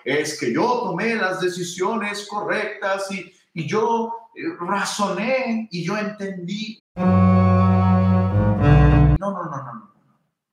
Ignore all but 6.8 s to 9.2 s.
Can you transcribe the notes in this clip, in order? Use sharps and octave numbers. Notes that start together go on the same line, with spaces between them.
G2 F#3
A1 G#2
B1 D3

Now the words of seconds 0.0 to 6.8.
Es que yo tomé las decisiones correctas y, y yo razoné y yo entendí.